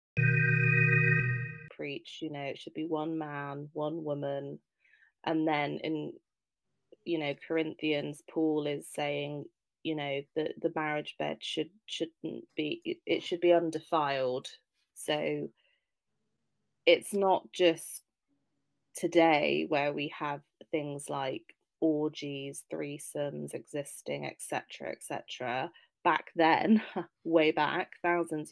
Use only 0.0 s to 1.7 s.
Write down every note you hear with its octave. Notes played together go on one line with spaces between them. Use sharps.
B2 D#3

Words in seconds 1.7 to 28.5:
preached, you know, it should be one man, one woman. And then in, you know, Corinthians, Paul is saying, you know, the, the marriage bed should shouldn't be it, should be undefiled. So it's not just today where we have things like orgies, threesomes existing, etc., etc. Back then, way back, thousands